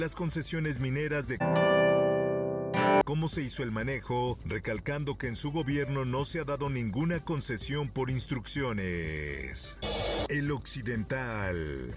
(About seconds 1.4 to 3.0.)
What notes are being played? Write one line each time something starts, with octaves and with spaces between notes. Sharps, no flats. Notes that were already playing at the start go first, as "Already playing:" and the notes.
Already playing: E2 C3 G3 A5
D5
C3 G3 D4 A4